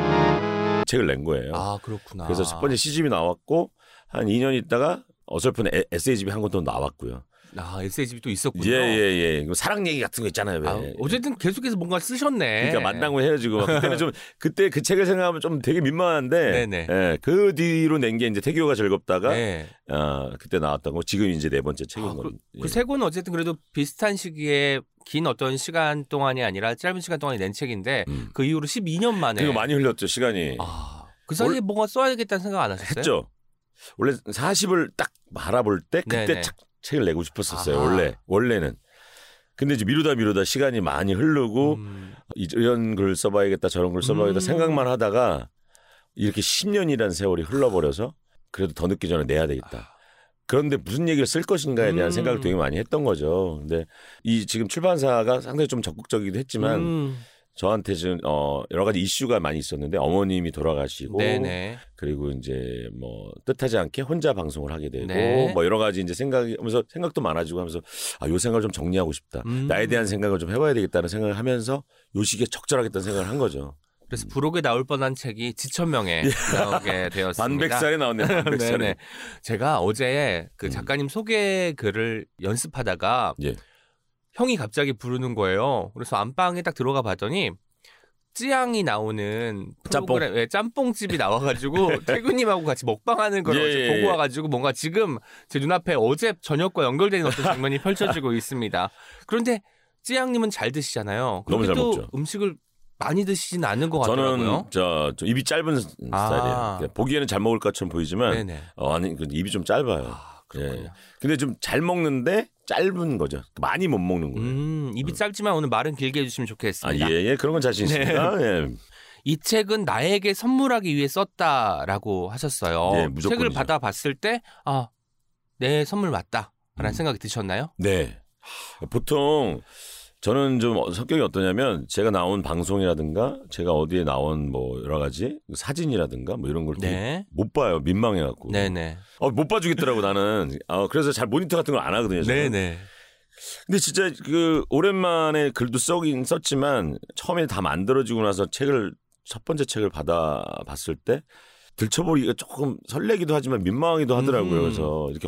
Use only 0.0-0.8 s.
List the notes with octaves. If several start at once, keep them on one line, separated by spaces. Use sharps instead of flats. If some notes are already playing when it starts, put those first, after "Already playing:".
Already playing: D#2 D3 F3 G#3
A#4
G#2 E3 G#3 B4
A4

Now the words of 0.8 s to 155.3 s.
책을 낸 거예요. 아, 그렇구나. 그래서 첫 번째 시집이 나왔고 한 2년 있다가 어설픈 에- 에세이집이 한권또 나왔고요. 아, SHB 또 있었군요. 예, 예, 예. 사랑 얘기 같은 거 있잖아요. 왜. 아, 어쨌든 계속해서 뭔가 쓰셨네. 그러니까 만나고 헤어지고 그때는 좀 그때 그 책을 생각하면 좀 되게 민망한데 네네. 예, 그 뒤로 낸게 이제 태교가 즐겁다가 네. 아, 그때 나왔던 거 지금 이제 네 번째 책인 아, 건. 그세 권은 어쨌든 그래도 비슷한 시기에 긴 어떤 시간 동안이 아니라 짧은 시간 동안에 낸 책인데 음. 그 이후로 12년 만에 그리고 많이 흘렸죠 시간이 아, 그 사이에 뭔가 써야겠다는 생각 안 하셨어요? 했죠. 원래 40을 딱 바라볼 때 그때 네네. 책, 책을 내고 싶었었어요. 아하. 원래 원래는. 근데 이제 미루다 미루다 시간이 많이 흐르고 음, 이런 글 써봐야겠다 저런 글 써봐야겠다 음. 생각만 하다가 이렇게 10년이라는 세월이 흘러버려서 그래도 더 늦기 전에 내야 되겠다. 그런데 무슨 얘기를 쓸 것인가에 대한 음. 생각을 되게 많이 했던 거죠. 근데 이 지금 출판사가 상당히 좀 적극적이기도 했지만 음, 저한테 지금 어 여러 가지 이슈가 많이 있었는데 어머님이 돌아가시고 네네. 그리고 이제 뭐 뜻하지 않게 혼자 방송을 하게 되고 네. 뭐 여러 가지 이제 생각이 하면서 생각도 많아지고 하면서 아요 생각을 좀 정리하고 싶다. 음. 나에 대한 생각을 좀 해봐야 되겠다는 생각을 하면서 요 시기에 적절하겠다는 생각을 한 거죠. 그래서 부록에 나올 뻔한 책이 지천명에 나오게 되었습니다. 반백살에 나왔네. 반백살에. 제가 어제 그 음. 작가님 소개 글을 연습하다가 예. 형이 갑자기 부르는 거예요. 그래서 안방에 딱 들어가 봤더니 찌양이 나오는 짬뽕. 프로그램, 예, 짬뽕집이 나와가지고 태구님하고 같이 먹방하는 걸 예, 어제 예, 보고 예. 와가지고 뭔가 지금 제 눈앞에 어제 저녁과 연결되는 어떤 장면이 펼쳐지고 있습니다. 그런데 찌양님은 잘 드시잖아요. 너무 잘 먹죠. 음식을 많이 드시진 않는 것 같더라고요. 저는 저, 저 입이 짧은 아. 스타일이에요. 보기에는 잘 먹을 것처럼 보이지만. 어, 아니 그 입이 좀 짧아요. 아, 그렇군요. 예. 근데 좀잘 먹는데 짧은 거죠. 많이 못 먹는 거예요. 음, 입이 짧지만 오늘 말은 길게 해주시면 아, 좋겠습니다. 예, 예. 그런 건 자신 있습니다. 네. 예. 이 책은 나에게 선물하기 위해 썼다라고 하셨어요. 네, 무조건이죠. 책을 받아봤을 때, 아, 내 선물 맞다. 라는 음. 생각이 드셨나요? 네. 보통 저는 좀 성격이 어떠냐면 제가 나온 방송이라든가 제가 어디에 나온 뭐 여러 가지 사진이라든가 뭐 이런 걸못 네. 봐요. 민망해 갖고. 네네. 어, 못 봐주겠더라고 나는. 어, 그래서 잘 모니터 같은 걸안 하거든요. 저는. 네네. 근데 진짜 그 오랜만에 글도 써긴 썼지만 처음에 다 만들어지고 나서 책을 첫 번째 책을 받아 봤을 때 들춰보기가 조금 설레기도 하지만 민망하기도 하더라고요. 음. 그래서 이렇게